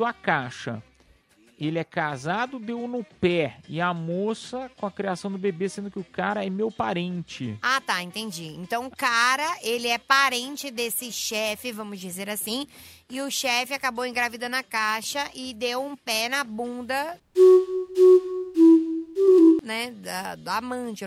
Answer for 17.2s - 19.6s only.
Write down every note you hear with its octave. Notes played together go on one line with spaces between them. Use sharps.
F#4
F#4
E4
G4
F#4
E4